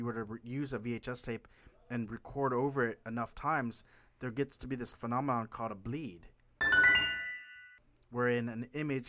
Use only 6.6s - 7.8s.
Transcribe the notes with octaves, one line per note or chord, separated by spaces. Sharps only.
A6
F#6
B6
F7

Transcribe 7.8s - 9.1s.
wherein an image